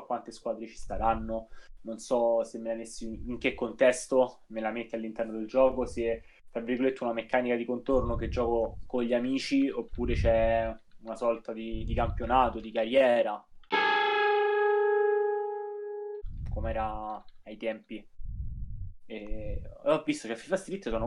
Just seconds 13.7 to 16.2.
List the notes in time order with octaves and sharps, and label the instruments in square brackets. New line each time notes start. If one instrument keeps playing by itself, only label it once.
[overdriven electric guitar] G#4 A4